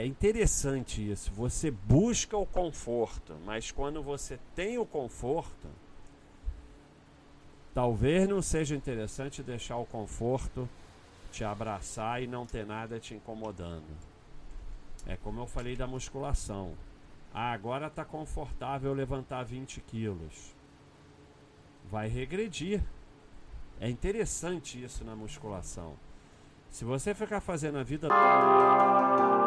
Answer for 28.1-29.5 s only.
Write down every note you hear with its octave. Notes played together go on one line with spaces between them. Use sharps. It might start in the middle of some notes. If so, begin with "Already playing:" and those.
Already playing: G3 F4 G#4
C3
G3
G3
G3
C3
A#2